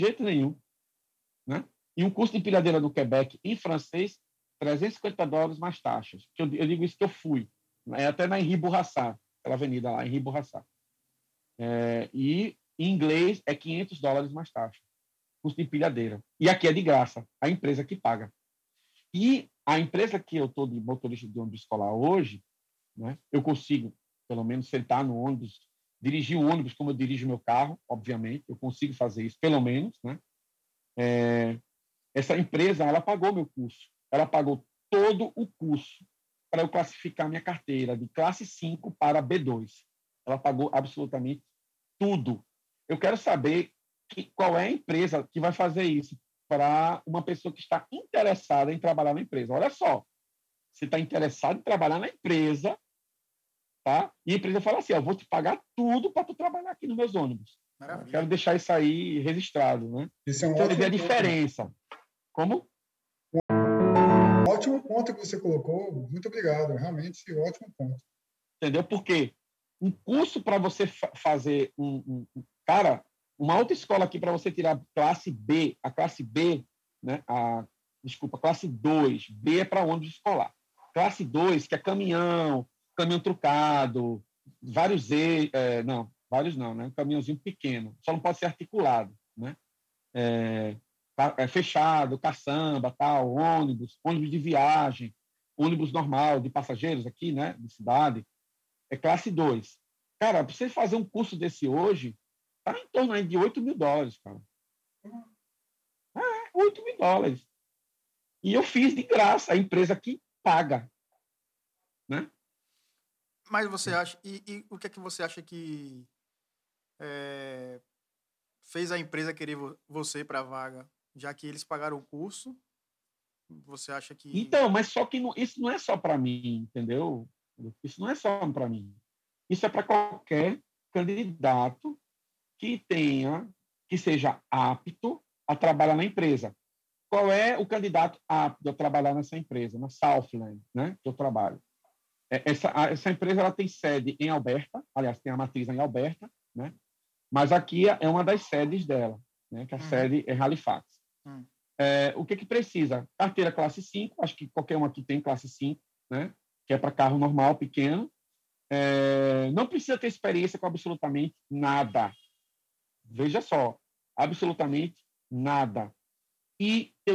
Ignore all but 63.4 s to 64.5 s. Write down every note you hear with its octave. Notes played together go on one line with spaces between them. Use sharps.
A2
A2
F#3
F#3 A5
A2
A2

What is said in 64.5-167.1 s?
ótimo ponto que você colocou. Muito obrigado. Realmente, um ótimo ponto. Entendeu? Porque um curso para você fa fazer um, um, cara, uma autoescola aqui para você tirar classe B, a classe B, né? A desculpa, classe 2, B é para ônibus escolar. Classe 2, que é caminhão, caminhão trucado, vários E, é, não, vários não, né? Um caminhãozinho pequeno, só não pode ser articulado, né? É, é, fechado, caçamba, tal, ônibus, ônibus de viagem, ônibus normal de passageiros aqui, né, de cidade, é classe 2. Cara, para você fazer um curso desse hoje, tá em torno aí de 8 mil dólares, cara. É, 8 mil dólares. E eu fiz de graça, a empresa que paga. Né? Mas você acha. E, e o que é que você acha que é, fez a empresa querer você para a vaga? Já que eles pagaram o curso, você acha que. Então, mas só que não, isso não é só para mim, entendeu? Isso não é só para mim. Isso é para qualquer candidato que tenha, que seja apto a trabalhar na empresa. Qual é o candidato apto a trabalhar nessa empresa, na Southland, né, que eu trabalho? É, essa, essa empresa ela tem sede em Alberta, aliás, tem a matriz em Alberta, né? mas aqui é uma das sedes dela, né, que a uhum. sede é Halifax. Hum. É, o que, que precisa? Carteira classe 5, acho que qualquer um aqui tem classe 5, né? que é para carro normal, pequeno. É, não precisa ter experiência com absolutamente nada. Veja só, absolutamente nada. E ter